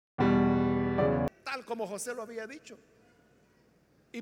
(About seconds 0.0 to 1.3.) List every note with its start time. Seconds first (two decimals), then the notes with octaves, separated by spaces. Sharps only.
0.18 E2 B2 G3
0.98 E2 C#3 F#3 D5